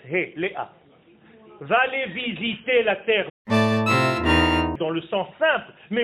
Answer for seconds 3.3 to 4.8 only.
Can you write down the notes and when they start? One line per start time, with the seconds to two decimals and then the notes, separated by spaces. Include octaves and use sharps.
3.48 A2 A3 D5 A5
3.86 C3 E4 F4 E6
4.23 E2 D#3 D#4 F6